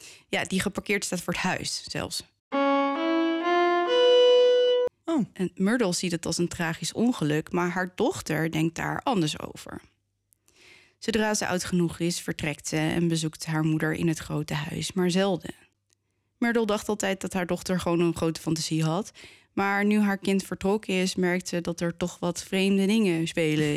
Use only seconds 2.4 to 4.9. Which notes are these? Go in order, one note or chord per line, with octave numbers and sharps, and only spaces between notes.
C#4
E4
F4
B4